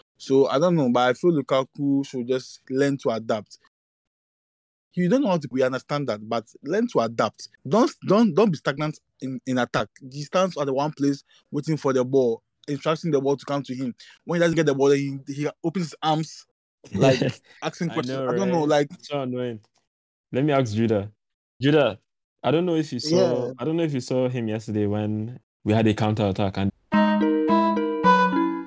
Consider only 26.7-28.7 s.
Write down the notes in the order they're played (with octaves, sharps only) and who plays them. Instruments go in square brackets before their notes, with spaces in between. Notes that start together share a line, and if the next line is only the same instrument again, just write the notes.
[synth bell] G#3 [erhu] D#4
[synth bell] D#4 A#4
[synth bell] G#3 [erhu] E4
[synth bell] D#4 A#4
[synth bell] F#3 [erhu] B4
[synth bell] C#4 E4